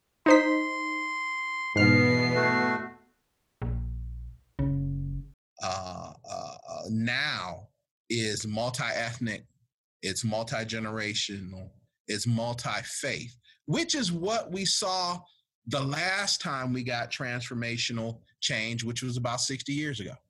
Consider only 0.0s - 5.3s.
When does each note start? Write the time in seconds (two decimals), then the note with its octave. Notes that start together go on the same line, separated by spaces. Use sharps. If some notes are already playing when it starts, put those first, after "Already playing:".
0.26 D#4 C5 C6 B6
1.76 E2 G#2 B2 B3 F6 C7
2.34 A3 F#4
3.62 A#1
4.59 F#1 C#3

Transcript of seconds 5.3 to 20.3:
uh, uh, uh now is multi ethnic, it's multi generational, it's multi faith, which is what we saw the last time we got transformational change, which was about 60 years ago.